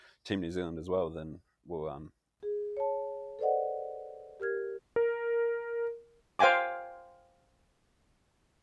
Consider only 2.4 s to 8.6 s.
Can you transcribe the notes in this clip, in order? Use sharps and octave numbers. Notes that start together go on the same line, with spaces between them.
G#4
C#5 A5
A4 B4 C5 D5 D#5 F#5
G4 A#4 F6 G#6
A#4
C5 F5 G5 G#5 D6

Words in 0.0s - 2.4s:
Team New Zealand as well, then we'll um,